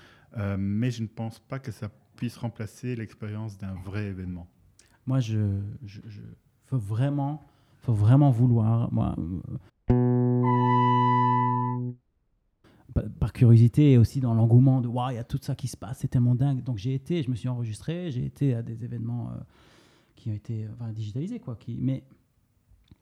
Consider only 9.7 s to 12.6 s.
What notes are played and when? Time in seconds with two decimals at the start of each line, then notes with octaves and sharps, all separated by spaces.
9.90 B2
10.45 A5 B5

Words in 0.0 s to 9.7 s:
Euh, mais je ne pense pas que ça puisse remplacer l'expérience d'un vrai événement. moi, je, je, je- faut vraiment, faut vraiment vouloir. Moi,